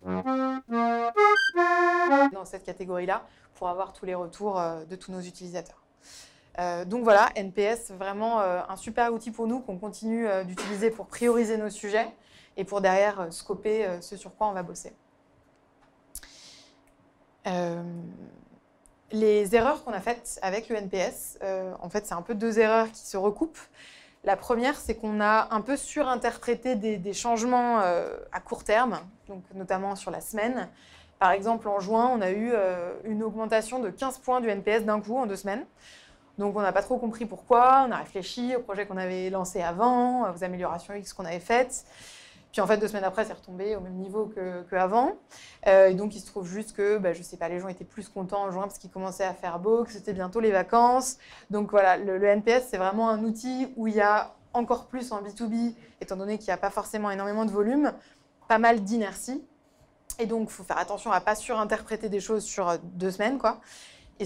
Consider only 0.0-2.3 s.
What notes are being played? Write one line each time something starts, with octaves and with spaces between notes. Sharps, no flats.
F#2
C4
A#3
G#4
G6
F4
C#4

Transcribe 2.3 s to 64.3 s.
dans cette catégorie-là pour avoir tous les retours euh, de tous nos utilisateurs. Euh, donc voilà, NPS, vraiment euh, un super outil pour nous qu'on continue euh, d'utiliser pour prioriser nos sujets et pour derrière scoper ce sur quoi on va bosser. les erreurs qu'on a faites avec le NPS, en fait, c'est un peu deux erreurs qui se recoupent. La première, c'est qu'on a un peu surinterprété des, changements à court terme, donc notamment sur la semaine. Par exemple, en juin, on a eu une augmentation de 15 points du NPS d'un coup en deux semaines. Donc on n'a pas trop compris pourquoi, on a réfléchi au projet qu'on avait lancé avant, aux améliorations X qu'on avait faites. Puis en fait, deux semaines après, c'est retombé au même niveau qu'avant. Euh, et donc il se trouve juste que, bah, je sais pas, les gens étaient plus contents en juin parce qu'ils commençaient à faire beau, que c'était bientôt les vacances. Donc voilà, le, NPS, c'est vraiment un outil où il y a encore plus en B2B, étant donné qu'il n'y a pas forcément énormément de volume, pas mal d'inertie. Et donc, il faut faire attention à pas surinterpréter des choses sur deux semaines, quoi et